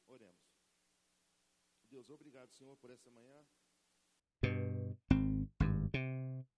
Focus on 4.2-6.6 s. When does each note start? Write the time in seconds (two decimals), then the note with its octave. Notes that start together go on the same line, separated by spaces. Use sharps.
4.43 G2 B2
5.10 G#1 C4
5.60 G#1 G2
5.94 C3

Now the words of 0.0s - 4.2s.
Oremos. Deus, obrigado, Senhor, por essa manhã.